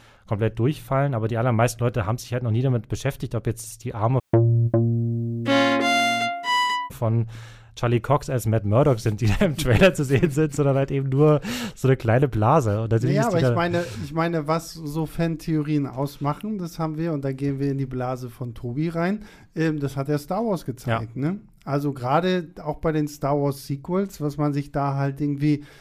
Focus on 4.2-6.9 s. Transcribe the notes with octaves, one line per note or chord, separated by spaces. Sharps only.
A#2
A#2
C#4 F4
F5
B5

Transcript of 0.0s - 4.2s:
komplett durchfallen. Aber die allermeisten Leute haben sich halt noch nie damit beschäftigt, ob jetzt die Arme